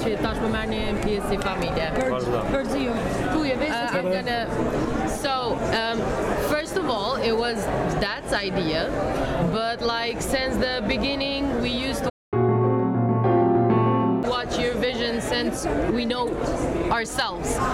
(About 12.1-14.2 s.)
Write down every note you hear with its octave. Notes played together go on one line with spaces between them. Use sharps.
A#2 F#4 G#4
A3
C4
F#3
A#2
A3
C4 F4 G4
F#3
A#2
A3
C4
F#3